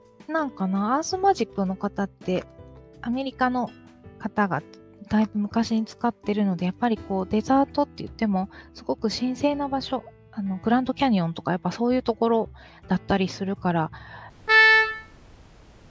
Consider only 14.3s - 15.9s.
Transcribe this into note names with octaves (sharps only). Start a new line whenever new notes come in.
A4